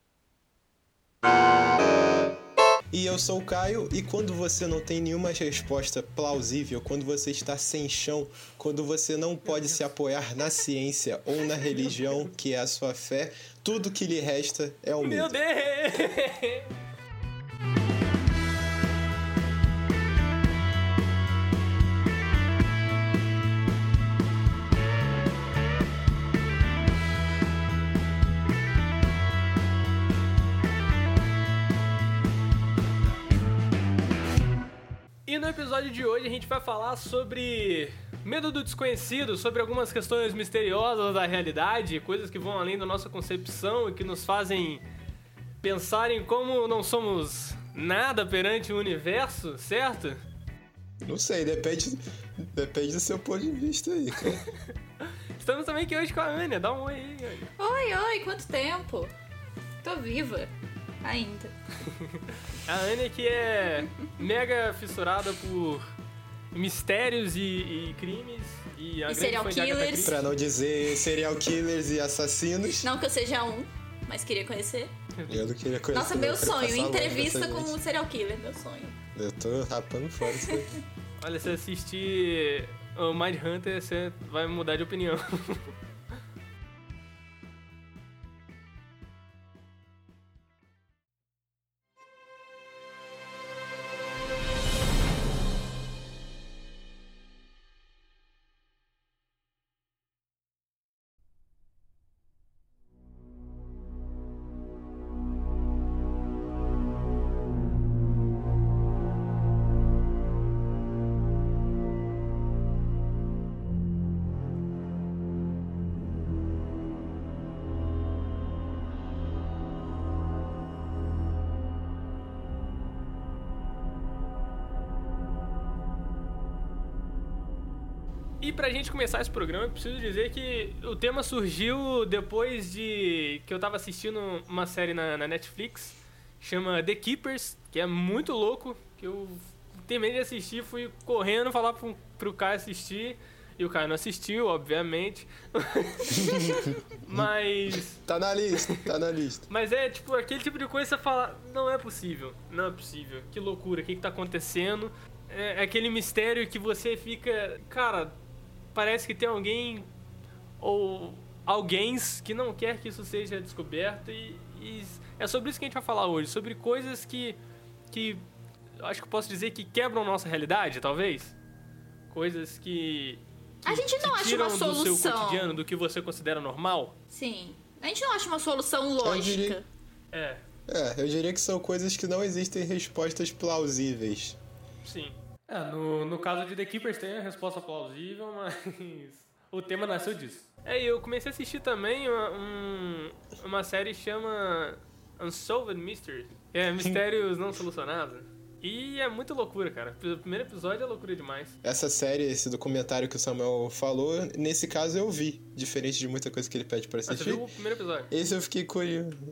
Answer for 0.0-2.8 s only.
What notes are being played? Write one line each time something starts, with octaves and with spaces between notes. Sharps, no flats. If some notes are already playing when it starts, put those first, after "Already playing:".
E2 A#2 F4 F#5
F#2 D3 E3 G#4 D5 D#5
A4 C5 C#5 E5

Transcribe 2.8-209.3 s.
E eu sou o Caio, e quando você não tem nenhuma resposta plausível, quando você está sem chão, quando você não pode se apoiar na ciência ou na religião, que é a sua fé, tudo que lhe resta é o medo. Meu Deus! Episódio de hoje a gente vai falar sobre medo do desconhecido, sobre algumas questões misteriosas da realidade, coisas que vão além da nossa concepção e que nos fazem pensar em como não somos nada perante o universo, certo? Não sei, depende, depende do seu ponto de vista aí, cara. Estamos também aqui hoje com a Ania, dá um oi aí, Ania. Oi, oi, quanto tempo? Tô viva. Ainda. A Ania que é mega fissurada por mistérios e, e crimes e, a grande serial killers. Pra não dizer serial killers e assassinos, Não que eu seja um, mas queria conhecer. eu não queria conhecer. Nossa, meu sonho, entrevista com um serial killer, meu sonho. Eu tô rapando fora isso daqui. Olha, se assistir o Mind Hunter, você vai mudar de opinião. pra gente começar esse programa, eu preciso dizer que o tema surgiu depois de que eu tava assistindo uma série na, na Netflix, chama The Keepers, que é muito louco, que eu terminei de assistir, fui correndo falar pro, pro Caio assistir, e o Caio não assistiu, obviamente. Mas Tá na lista, tá na lista. mas é tipo aquele tipo de coisa que você fala, não é possível, não é possível, que loucura, o que, que tá acontecendo? É, é aquele mistério que você fica, cara, parece que tem alguém ou alguém que não quer que isso seja descoberto e, e é sobre isso que a gente vai falar hoje, sobre coisas que, que eu acho que eu posso dizer que quebram nossa realidade, talvez. Coisas que, que A gente não te acha tiram uma do seu solução. cotidiano, do que você considera normal. Sim. A gente não acha uma solução lógica. diria- É, É, eu diria que são coisas que não existem respostas plausíveis. Sim. É, no, no caso de The Keepers tem a resposta plausível, mas o tema nasceu disso. É, e eu comecei a assistir também uma, um- uma série que chama Unsolved Mysteries. É, Mistérios Não Solucionados. E é muito loucura, cara. O primeiro episódio é loucura demais. Essa série, esse documentário que o Samuel falou, nesse caso eu vi, diferente de muita coisa que ele pede pra Ah, você assistir. viu o primeiro episódio? Esse eu fiquei curioso.